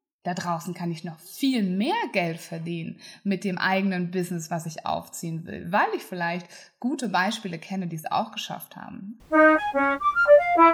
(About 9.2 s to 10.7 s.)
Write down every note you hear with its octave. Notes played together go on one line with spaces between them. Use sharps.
D#4
G#5
C#4
D6
F6
D5
F5
E4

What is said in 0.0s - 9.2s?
da draußen kann ich noch viel mehr Geld verdienen mit dem eigenen Business, was ich aufziehen will, weil ich vielleicht gute Beispiele kenne, die es auch geschafft haben.